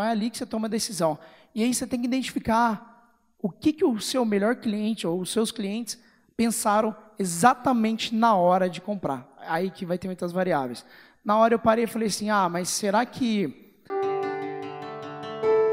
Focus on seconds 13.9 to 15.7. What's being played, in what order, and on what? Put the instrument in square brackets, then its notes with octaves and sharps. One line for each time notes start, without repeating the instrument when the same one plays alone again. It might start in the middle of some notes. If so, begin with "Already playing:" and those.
Already playing: [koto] D4 [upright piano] G4
[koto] D3
D4
D3
D3
A3
D3
A3
[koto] E4 [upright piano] A4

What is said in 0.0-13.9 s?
é ali que você toma a decisão. E aí você tem que identificar o que, que o seu melhor cliente ou os seus clientes pensaram exatamente na hora de comprar. Aí que vai ter muitas variáveis. Na hora eu parei e falei assim: ah, mas será que